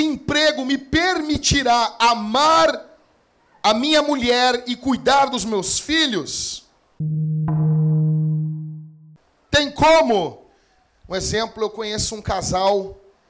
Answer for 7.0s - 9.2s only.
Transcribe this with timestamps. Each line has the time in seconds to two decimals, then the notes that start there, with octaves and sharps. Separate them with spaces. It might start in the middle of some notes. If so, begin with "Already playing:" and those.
Already playing: D#3
7.48 D#3